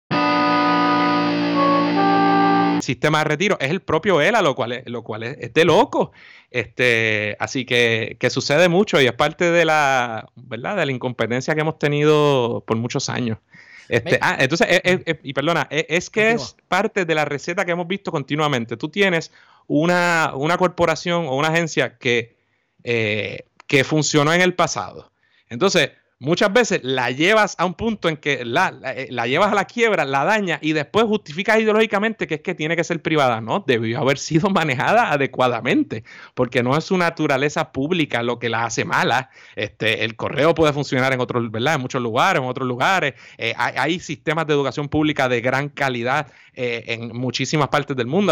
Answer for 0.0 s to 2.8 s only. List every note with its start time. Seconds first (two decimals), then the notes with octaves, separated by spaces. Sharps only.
0.12 F3 B3 D4
1.55 C#5
1.96 G4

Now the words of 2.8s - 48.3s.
sistema de retiro, es el propio ELA, lo cual es, lo cual es, de loco. Este, así que, que, sucede mucho y es parte de la, ¿verdad? de la incompetencia que hemos tenido por muchos años. Este, ah, entonces, eh, eh, eh, y perdona, es que es parte de la receta que hemos visto continuamente. Tú tienes una, corporación o una agencia que, que funcionó en el pasado. Entonces, muchas veces la llevas a un punto en que la, eh, la, llevas a la quiebra, la daña y después justificas ideológicamente que es que tiene que ser privada. No, debió haber sido manejada adecuadamente, porque no es su naturaleza pública lo que la hace mala. Este, el correo puede funcionar en otros, ¿verdad? En muchos lugares, en otros lugares. Eh, hay, sistemas de educación pública de gran calidad eh, en muchísimas partes del mundo,